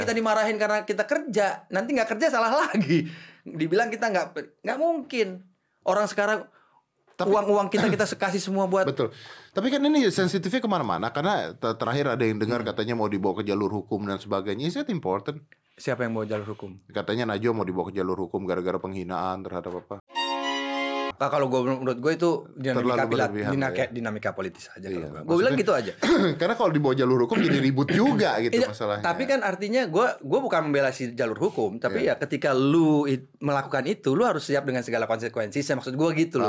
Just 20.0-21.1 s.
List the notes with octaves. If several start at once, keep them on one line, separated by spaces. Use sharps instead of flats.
C#4 F4 G#4 A#5
B5
C6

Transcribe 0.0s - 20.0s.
kita dimarahin karena kita kerja. Nanti nggak kerja salah lagi. Dibilang kita nggak nggak mungkin. Orang sekarang Tapi- uang-uang kita kita kasih semua buat Betul. Tapi kan ini sensitifnya ke mana-mana karena ter- terakhir ada yang dengar katanya mau dibawa ke jalur hukum dan sebagainya. Is that important? Siapa yang mau jalur hukum? Katanya Najwa mau dibawa ke jalur hukum gara-gara penghinaan terhadap apa?